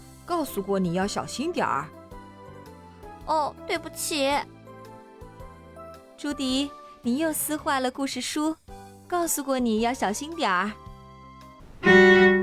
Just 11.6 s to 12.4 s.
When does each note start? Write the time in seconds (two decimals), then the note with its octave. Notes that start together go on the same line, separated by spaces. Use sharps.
11.84 G3 F#4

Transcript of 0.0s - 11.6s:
告诉过你要小心点儿。哦，对不起，朱迪。你又撕坏了故事书，告诉过你要小心点儿。